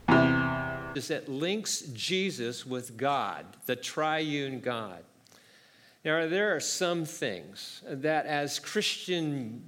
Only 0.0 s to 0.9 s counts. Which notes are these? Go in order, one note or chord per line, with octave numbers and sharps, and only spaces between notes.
E2 C3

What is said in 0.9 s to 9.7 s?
is it links Jesus with God, the triune God. Now, there are some things that as Christian